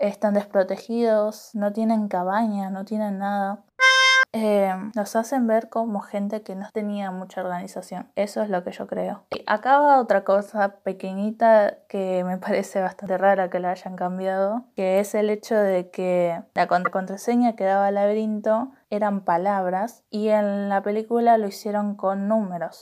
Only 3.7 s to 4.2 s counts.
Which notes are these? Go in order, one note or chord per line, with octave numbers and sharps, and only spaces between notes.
C5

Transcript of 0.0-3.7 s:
están desprotegidos, no tienen cabaña, no tienen nada.